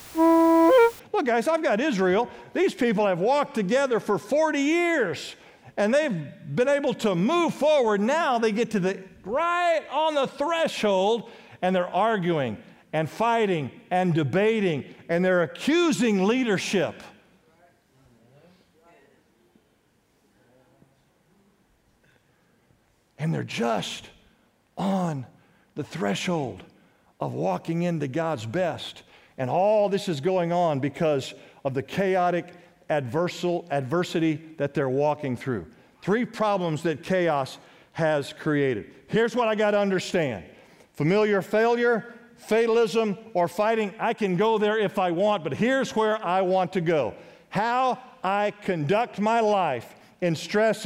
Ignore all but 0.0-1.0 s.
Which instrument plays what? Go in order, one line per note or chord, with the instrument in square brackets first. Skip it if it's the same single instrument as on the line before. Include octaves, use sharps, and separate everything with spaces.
[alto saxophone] E4
C5
A#4